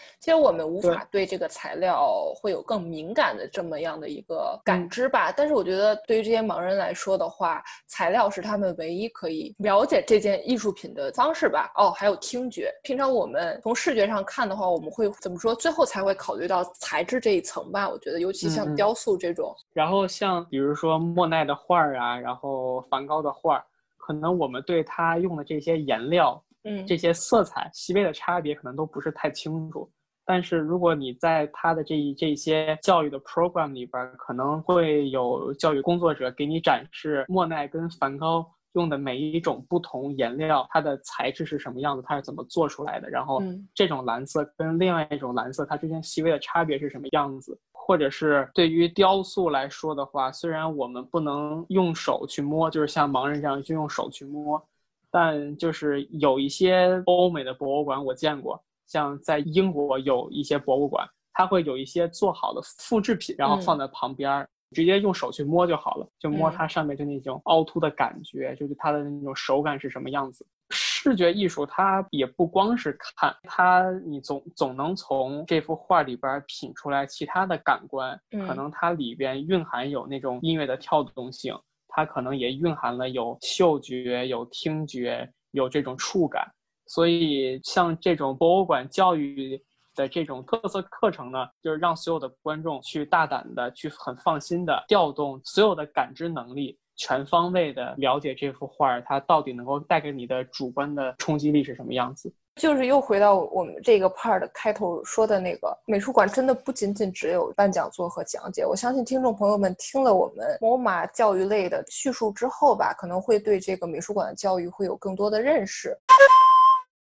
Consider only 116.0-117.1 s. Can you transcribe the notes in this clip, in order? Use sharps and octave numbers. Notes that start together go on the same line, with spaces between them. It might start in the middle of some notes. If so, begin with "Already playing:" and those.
C6
C#5
C6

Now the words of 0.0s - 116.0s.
其实我们无法对这个材料会有更敏感的这么样的一个感知吧。但是我觉得对于这些盲人来说的话，材料是他们唯一可以了解这件艺术品的方式吧。哦，还有听觉。平常我们从视觉上看的话，我们会怎么说？最后才会考虑到材质这一层吧。我觉得，尤其像雕塑这种。然后像比如说莫奈的画儿啊，然后梵高的画儿，可能我们对他用的这些颜料。嗯，这些色彩细微的差别可能都不是太清楚，但是如果你在他的这一这些教育的 program 里边，可能会有教育工作者给你展示莫奈跟梵高用的每一种不同颜料，它的材质是什么样子，它是怎么做出来的，然后 这种蓝色跟另外一种蓝色它之间细微的差别是什么样子，或者是对于雕塑来说的话，虽然我们不能用手去摸，就是像盲人这样就用手去摸。但就是有一些欧美的博物馆我见过，像在英国有一些博物馆，它会有一些做好的复制品，然后放在旁边，直接用手去摸就好了，就摸它上面就那种凹凸的感觉，就是它的那种手感是什么样子。视觉艺术它也不光是看它，你总总能从这幅画里边品出来其他的感官，可能它里边蕴含有那种音乐的跳动性。它可能也蕴含了有嗅觉、有听觉、有这种触感，所以像这种博物馆教育的这种特色课程呢，就是让所有的观众去大胆的、去很放心的调动所有的感知能力，全方位的了解这幅画儿，它到底能够带给你的主观的冲击力是什么样子。就是又回到我们这个 part 开头说的那个，美术馆真的不仅仅只有办讲座和讲解。我相信听众朋友们听了我们 MoMA 教育类的叙述之后吧，可能会对这个美术馆的教育会有更多的认识。